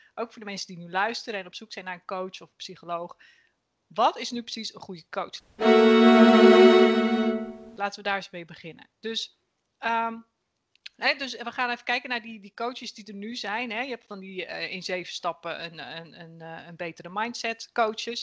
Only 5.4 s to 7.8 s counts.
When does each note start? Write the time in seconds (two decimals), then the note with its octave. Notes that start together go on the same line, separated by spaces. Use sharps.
5.61 A3 A#3 F#4 E5 F#5